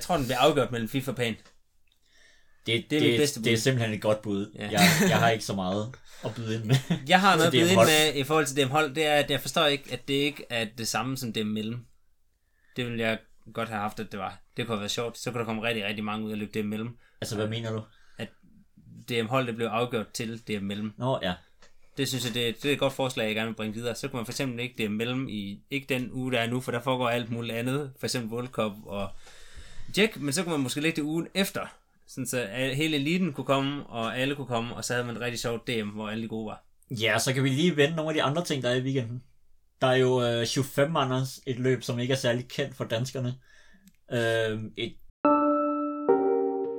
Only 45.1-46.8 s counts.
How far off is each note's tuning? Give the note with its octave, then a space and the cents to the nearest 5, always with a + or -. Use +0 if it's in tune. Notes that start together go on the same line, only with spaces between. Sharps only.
D4 +0 E6 +0
C#4 -10 G4 -15 A#4 -5